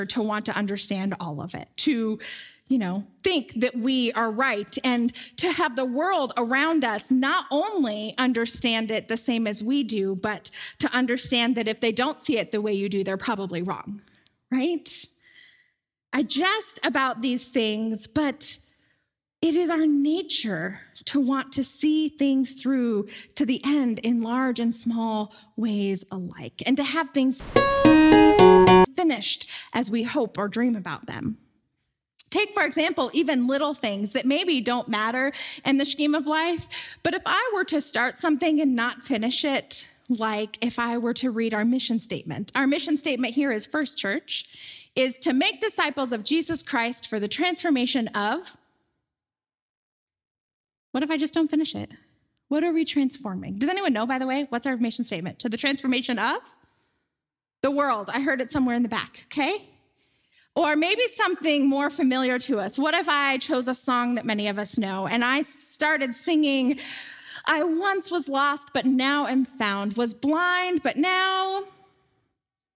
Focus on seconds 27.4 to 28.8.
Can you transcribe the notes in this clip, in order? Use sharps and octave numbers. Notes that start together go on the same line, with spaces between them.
C#5
D#4
G#4
F#3
F#3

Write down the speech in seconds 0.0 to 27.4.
to want to understand all of it, to you know, think that we are right and to have the world around us not only understand it the same as we do, but to understand that if they don't see it the way you do, they're probably wrong, right? I jest about these things, but it is our nature to want to see things through to the end in large and small ways alike, and to have things